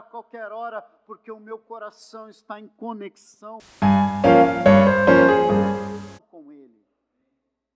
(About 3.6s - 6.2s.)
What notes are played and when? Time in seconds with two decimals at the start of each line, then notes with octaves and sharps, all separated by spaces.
3.82 G2 G#5
4.24 F3 A#3 C#4 F5
4.44 F5
4.66 G2 C#5
4.87 C5
5.07 F3 A#3 C#4 C5
5.28 G#4
5.49 G2 G#4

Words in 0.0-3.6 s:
qualquer hora, porque o meu coração está em conexão